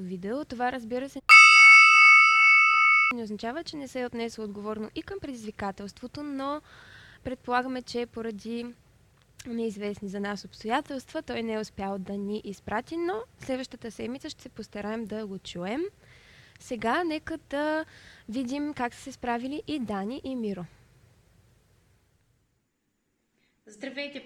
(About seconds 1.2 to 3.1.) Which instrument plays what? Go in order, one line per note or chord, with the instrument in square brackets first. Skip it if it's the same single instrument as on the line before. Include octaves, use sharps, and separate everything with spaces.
[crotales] D#6 E6 C#7 E7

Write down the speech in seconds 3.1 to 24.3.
не означава, че не се е отнесъл отговорно и към предизвикателството, но предполагаме, че поради неизвестни за нас обстоятелства той не е успял да ни изпрати, но следващата седмица ще се постараем да го чуем. Сега нека да видим как са се справили и Дани и Миро. Здравейте,